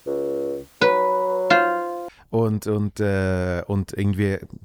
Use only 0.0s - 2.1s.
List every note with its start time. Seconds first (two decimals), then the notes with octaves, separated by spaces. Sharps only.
0.07 C#2
0.81 F#3 B4
1.50 F4 C5